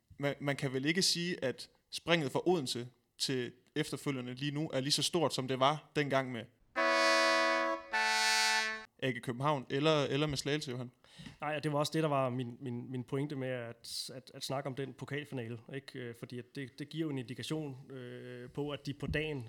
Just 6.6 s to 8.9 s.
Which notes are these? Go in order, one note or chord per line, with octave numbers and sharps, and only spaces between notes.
B3 E4 C#5
A3 F#5 A5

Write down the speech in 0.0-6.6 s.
man, man kan vel ikke sige, at springet fra Odense til efterfølgende lige nu er lige så stort, som det var dengang med